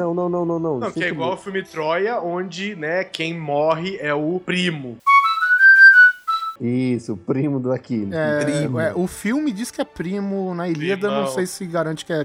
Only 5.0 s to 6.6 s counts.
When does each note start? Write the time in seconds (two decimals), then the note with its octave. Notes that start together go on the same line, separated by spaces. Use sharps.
5.07 C#6
5.24 E6
5.41 F#6
5.59 G6
5.76 G6
5.93 F#6
6.28 E6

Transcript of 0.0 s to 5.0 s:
Não, não, não, não, não. Não, que é igual o filme Troia, onde, né, quem morre é o primo.